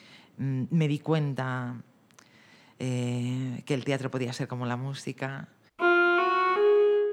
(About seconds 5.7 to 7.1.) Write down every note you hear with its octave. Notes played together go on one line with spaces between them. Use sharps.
F4
F#4
G#4